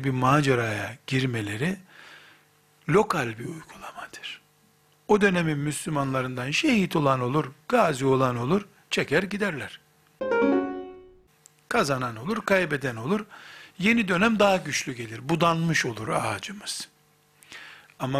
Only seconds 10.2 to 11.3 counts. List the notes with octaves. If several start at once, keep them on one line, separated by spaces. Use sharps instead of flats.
C5
A#4
C#4
F#4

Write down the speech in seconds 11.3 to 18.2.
Kazanan olur, kaybeden olur. Yeni dönem daha güçlü gelir. Budanmış olur ağacımız. Ama